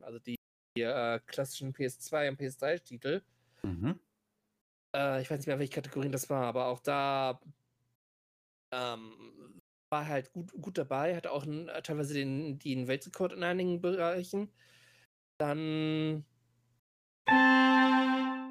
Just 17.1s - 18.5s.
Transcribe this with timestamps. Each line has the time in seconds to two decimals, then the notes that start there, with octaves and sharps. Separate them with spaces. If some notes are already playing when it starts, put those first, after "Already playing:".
17.28 C4 A5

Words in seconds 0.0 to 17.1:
Also die, die äh, klassischen PS2 und PS3-Titel. Mhm. Äh, ich weiß nicht mehr, welche Kategorien das war, aber auch da ähm, war halt gut, gut dabei, hat auch äh, teilweise den, den Weltrekord in einigen Bereichen. Dann